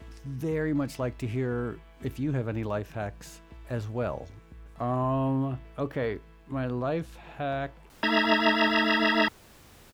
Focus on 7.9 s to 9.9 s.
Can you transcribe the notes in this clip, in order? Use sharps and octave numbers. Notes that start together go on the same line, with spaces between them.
A3 D#4 E5 A#5 G#6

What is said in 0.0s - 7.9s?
very much like to hear if you have any life hacks as well. Um. Okay, my life hack.